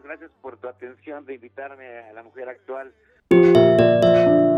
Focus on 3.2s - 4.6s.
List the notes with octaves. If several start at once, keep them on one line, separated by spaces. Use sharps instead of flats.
F3 G4
A#2 E5
A#2 D5
F3 E5
D4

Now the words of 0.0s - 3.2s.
Gracias por tu atención de invitarme a la mujer actual